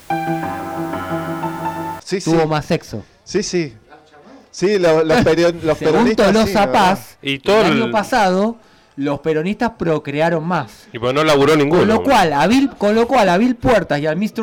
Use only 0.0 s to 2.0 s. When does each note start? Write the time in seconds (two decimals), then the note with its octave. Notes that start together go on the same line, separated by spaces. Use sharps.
0.10 E3 G5
0.27 E3
0.43 F#2
0.59 F#2
0.77 E3
0.93 F#2
1.10 E3
1.26 E3
1.42 E3 A5
1.60 E3
1.65 A5
1.76 E3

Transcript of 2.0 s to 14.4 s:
Sí, sí. tuvo más sexo. Sí, sí. Sí, lo- los, perio- los Según peronistas. Tolosa sí, Paz, Y todo el el- año pasado los peronistas procrearon más. Y pues no laburó ninguno. Con lo cual, a Bill, con lo cual a Bill Puertas y al Mr.